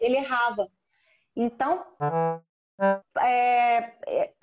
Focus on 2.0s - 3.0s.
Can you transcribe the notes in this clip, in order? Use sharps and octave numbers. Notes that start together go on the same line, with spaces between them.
D3
E3
G3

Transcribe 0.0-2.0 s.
ele errava. Então,